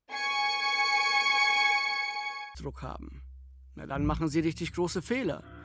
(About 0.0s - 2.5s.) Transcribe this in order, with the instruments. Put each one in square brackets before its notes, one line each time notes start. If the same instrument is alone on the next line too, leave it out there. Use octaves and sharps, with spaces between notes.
[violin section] G#5 C#6 C#7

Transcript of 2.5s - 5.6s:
Druck haben? Na, dann machen sie richtig große Fehler,